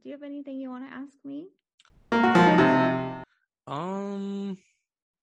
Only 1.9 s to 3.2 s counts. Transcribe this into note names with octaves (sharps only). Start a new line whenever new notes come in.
A#3
F#4
F3
D#4
C3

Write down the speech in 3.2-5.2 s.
um